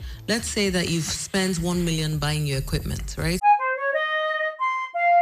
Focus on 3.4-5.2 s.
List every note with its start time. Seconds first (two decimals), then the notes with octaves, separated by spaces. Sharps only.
3.42 G#5
3.58 C5
3.77 C#5
3.93 D#5
4.60 C6
4.94 F5